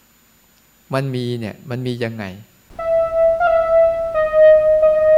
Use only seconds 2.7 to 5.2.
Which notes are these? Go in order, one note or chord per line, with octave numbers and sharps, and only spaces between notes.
E5
F5
E5
D#5
D#5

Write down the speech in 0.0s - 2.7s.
มันมีเนี่ยมันมียังไง